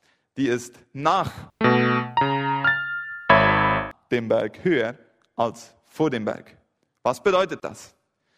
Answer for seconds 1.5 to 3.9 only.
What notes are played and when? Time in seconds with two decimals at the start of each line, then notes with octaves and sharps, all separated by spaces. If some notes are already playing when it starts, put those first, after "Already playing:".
1.61 B2 A3
2.17 C#3 A#5
2.64 F6 A6
3.29 G#1 C#5 E5 B5 G#6